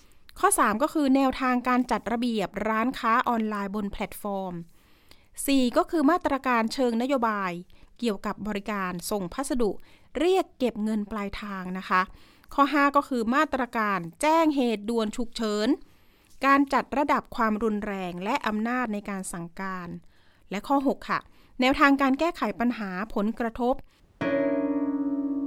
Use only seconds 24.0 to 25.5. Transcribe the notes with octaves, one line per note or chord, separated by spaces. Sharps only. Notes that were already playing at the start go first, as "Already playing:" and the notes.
C#4 D4 E4 A#4 D#5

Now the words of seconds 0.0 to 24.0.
ข้อ 3 ก็คือแนวทางการจัดระเบียบร้านค้าออนไลน์บนแพลตฟอร์ม 4. ก็คือมาตรการเชิงนโยบายเกี่ยวกับบริการส่งพัสดุเรียกเก็บเงินปลายทางนะคะ ข้อ 5 ก็คือมาตรการแจ้งเหตุด่วนฉุกเฉิน การจัดระดับความรุนแรงและอำนาจในการสั่งการ และข้อ 6 ค่ะ แนวทางการแก้ไขปัญหาผลกระทบ